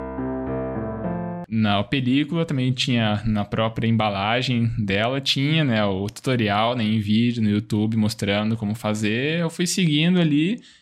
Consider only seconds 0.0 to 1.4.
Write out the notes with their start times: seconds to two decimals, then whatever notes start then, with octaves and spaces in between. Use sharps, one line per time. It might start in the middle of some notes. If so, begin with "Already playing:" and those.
Already playing: C2
0.18 C3
0.46 C2
0.75 A2
1.04 F3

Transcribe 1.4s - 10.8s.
Na película também tinha, na própria embalagem dela, tinha, né, o tutorial né, em vídeo no YouTube mostrando como fazer. Eu fui seguindo ali